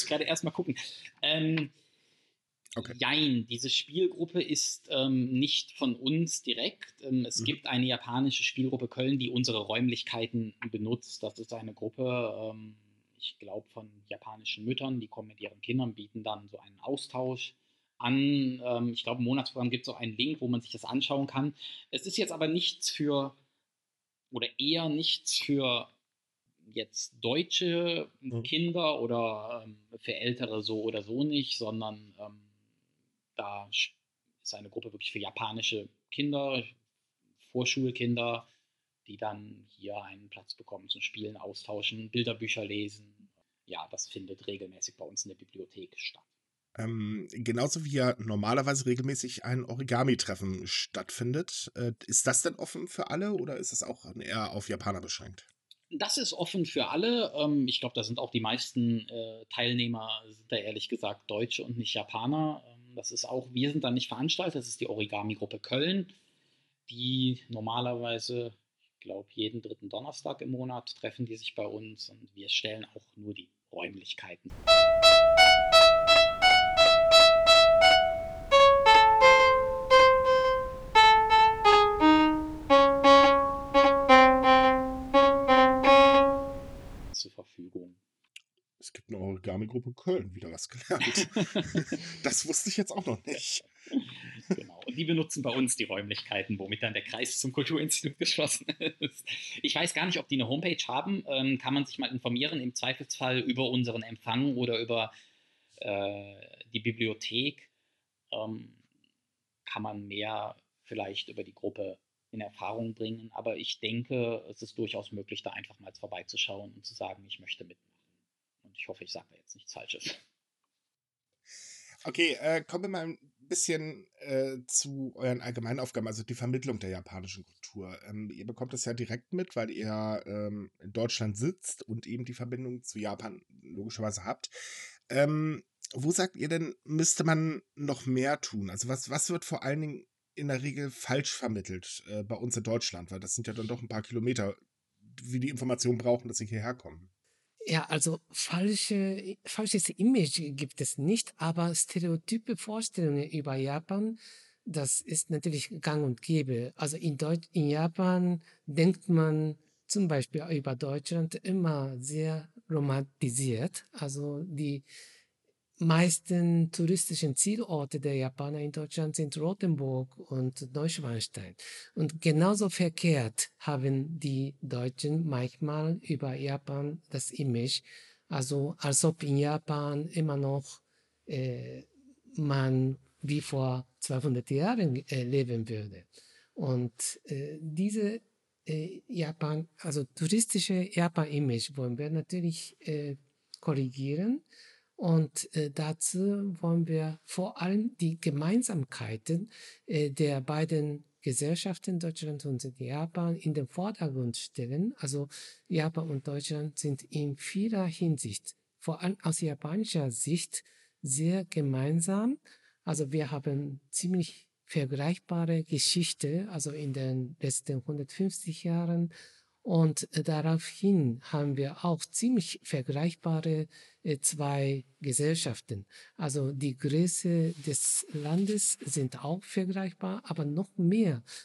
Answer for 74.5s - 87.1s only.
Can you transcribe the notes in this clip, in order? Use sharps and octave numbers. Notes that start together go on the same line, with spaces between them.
E5
E5
F#5
E5
E5
F#5
E5
E5
E5
F#5
C#5
A4
C5
C5
C5
A4
A4
G#4
D#4
C#4
C#4
C#4
C4
C4
C#4
C4
C#4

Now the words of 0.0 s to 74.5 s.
ich gerade erstmal gucken. Ähm, okay. Jein, diese Spielgruppe ist ähm, nicht von uns direkt. Ähm, es mhm. gibt eine japanische Spielgruppe Köln, die unsere Räumlichkeiten benutzt. Das ist eine Gruppe, ähm, ich glaube, von japanischen Müttern, die kommen mit ihren Kindern, bieten dann so einen Austausch an. Ähm, ich glaube, im Monatsprogramm gibt es auch einen Link, wo man sich das anschauen kann. Es ist jetzt aber nichts für, oder eher nichts für jetzt deutsche mhm. Kinder oder ähm, für Ältere so oder so nicht, sondern ähm, da ist eine Gruppe wirklich für japanische Kinder, Vorschulkinder, die dann hier einen Platz bekommen zum Spielen, austauschen, Bilderbücher lesen. Ja, das findet regelmäßig bei uns in der Bibliothek statt. Ähm, genauso wie ja normalerweise regelmäßig ein Origami-Treffen stattfindet. Äh, ist das denn offen für alle oder ist es auch eher auf Japaner beschränkt? Das ist offen für alle. Ähm, ich glaube, da sind auch die meisten äh, Teilnehmer, sind da ehrlich gesagt Deutsche und nicht Japaner. Ähm, das ist auch, wir sind da nicht veranstaltet, das ist die Origami-Gruppe Köln, die normalerweise, glaube, jeden dritten Donnerstag im Monat treffen die sich bei uns und wir stellen auch nur die Räumlichkeiten